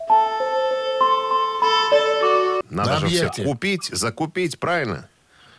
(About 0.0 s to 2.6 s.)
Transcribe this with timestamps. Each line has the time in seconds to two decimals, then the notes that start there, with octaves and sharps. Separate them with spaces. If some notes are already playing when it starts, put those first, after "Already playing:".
Already playing: E5
0.10 A4 A5
0.40 C5
0.71 C5
1.01 C6
1.31 C6
1.62 A4 B5
1.92 A4 D5
2.23 F#4 D6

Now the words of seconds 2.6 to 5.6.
Надо На же все купить, закупить, правильно?